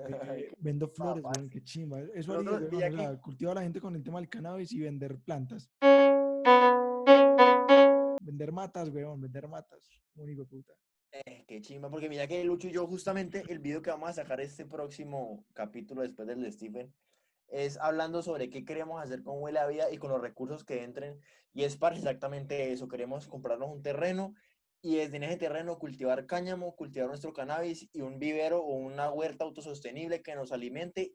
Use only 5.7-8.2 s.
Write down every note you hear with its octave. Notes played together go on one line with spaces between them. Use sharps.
C#4
B3
C#4
B3
C#4